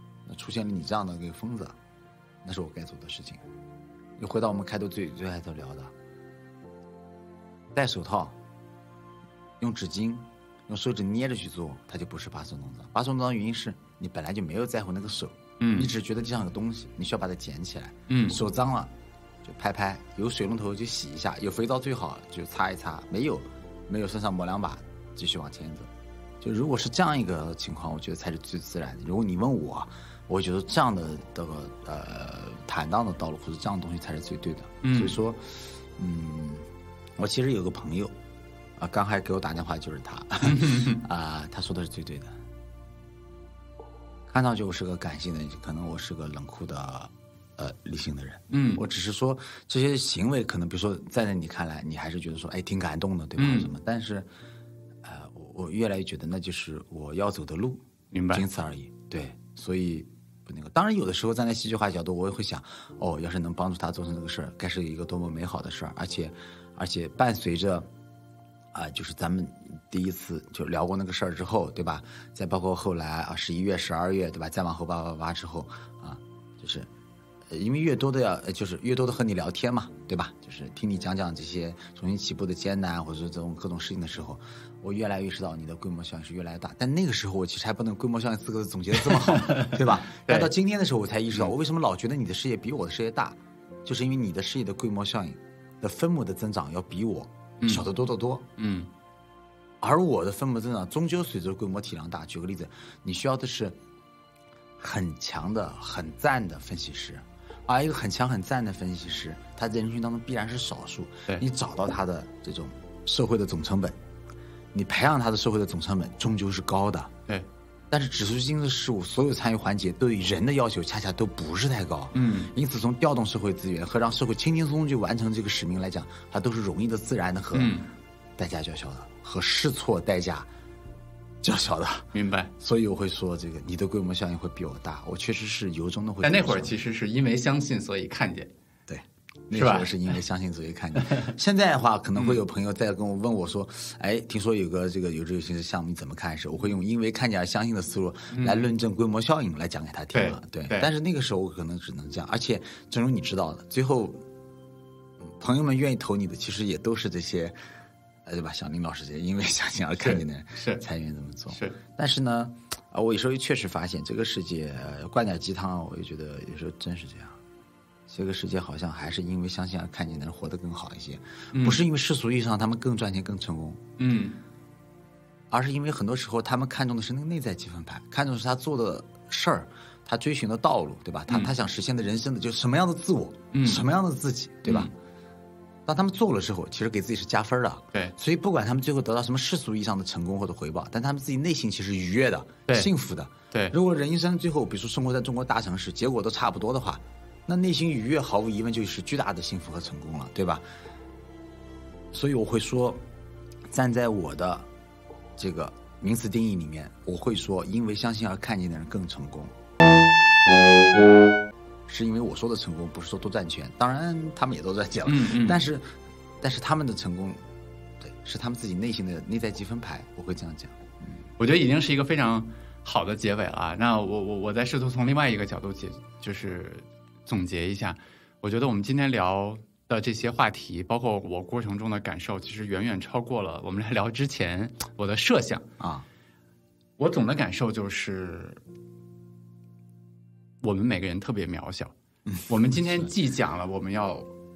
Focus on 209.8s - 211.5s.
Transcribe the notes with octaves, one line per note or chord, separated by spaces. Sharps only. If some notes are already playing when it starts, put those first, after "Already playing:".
Already playing: E2 E3 A5
F#2 F#3 G#5
G#2 G#3 F#5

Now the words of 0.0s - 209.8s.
那出现了你这样的一个疯子，那是我该做的事情。又回到我们开头最最开头聊的，戴手套，用纸巾，用手指捏着去做，它就不是把手弄脏。把手弄脏原因是你本来就没有在乎那个手，嗯，你只觉得地上有东西，你需要把它捡起来，嗯，手脏了就拍拍，有水龙头就洗一下，有肥皂最好就擦一擦，没有，没有身上抹两把，继续往前走。就如果是这样一个情况，我觉得才是最自然的。如果你问我，我觉得这样的这个呃坦荡的道路或者这样的东西才是最对的。嗯所以说，嗯，我其实有个朋友啊，刚还给我打电话就是他啊，他说的是最对的。看上去我是个感性的人，可能我是个冷酷的呃理性的人。嗯我只是说这些行为，可能比如说在你看来，你还是觉得说，哎，挺感动的，对吧？嗯什么？但是，呃，我我越来越觉得那就是我要走的路，明白仅此而已。对，所以不那个。当然，有的时候站在戏剧化角度，我也会想，哦，要是能帮助他做成这个事儿，该是一个多么美好的事儿，而且，而且伴随着。啊，就是咱们第一次就聊过那个事儿之后，对吧？再包括后来啊，十一月、十二月，对吧？再往后八八八之后啊，就是，呃，因为越多的要，呃就是越多的和你聊天嘛，对吧？就是听你讲讲这些重新起步的艰难，或者说这种各种事情的时候，我越来越知道你的规模效应是越来越大。但那个时候我其实还不能规模效应四个字总结的这么好，对吧？但到今天的时候，我才意识到，我为什么老觉得你的事业比我的事业大，就是因为你的事业的规模效应的分母的增长要比我小得多得多。嗯而我的分布增长终究随着规模体量大。举个例子，你需要的是很强的、很赞的分析师，而一个很强很赞的分析师，他在人群当中必然是少数。对你找到他的这种社会的总成本，你培养他的社会的总成本终究是高的。对，但是指数基金的事务，所有参与环节对人的要求恰恰都不是太高。嗯，因此从调动社会资源和让社会轻轻松松就完成这个使命来讲，它都是容易的、自然的和嗯代价较小的，和试错代价较小的。明白。所以我会说，这个你的规模效应会比我大。我确实是由衷的会。但那会儿其实是因为相信，所以看见。对，那是吧时候是因为相信所以看见。现在的话，可能会有朋友在跟我问我说：“哎，听说有个这个有志有行的项目，你怎么看？”是我会用因为看见而相信的思路来论证规模效应，来讲给他听了。对，但是那个时候我可能只能这样，而且正如你知道的，最后嗯朋友们愿意投你的，其实也都是这些。呃，对吧？小林老师这些因为相信而看见的人，是才愿意这么做。是，但是呢，啊，我有时候确实发现这个世界呃灌点鸡汤，我也觉得有时候真是这样。这个世界好像还是因为相信而看见的人活得更好一些，不是因为世俗意义上他们更赚钱、更成功，嗯而是因为很多时候他们看重的是那个内在积分牌，看重的是他做的事儿，他追寻的道路，对吧？他、他想实现的人生的就什么样的自我，嗯什么样的自己，对吧？当他们做了之后，其实给自己是加分的。对所以不管他们最后得到什么世俗意义上的成功或者回报，但他们自己内心其实愉悦的、幸福的。对如果人一生最后，比如说生活在中国大城市，结果都差不多的话，那内心愉悦毫无疑问就是巨大的幸福和成功了，对吧？所以我会说，站在我的这个名词定义里面，我会说，因为相信而看见的人更成功，